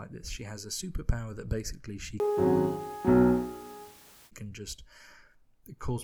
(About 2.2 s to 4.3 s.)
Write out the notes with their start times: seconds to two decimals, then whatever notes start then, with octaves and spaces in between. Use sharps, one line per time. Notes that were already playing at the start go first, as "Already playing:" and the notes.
Already playing: G#4
2.37 G#1 F#2 F#3
3.04 B1 B2 F#3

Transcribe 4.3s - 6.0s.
can just cause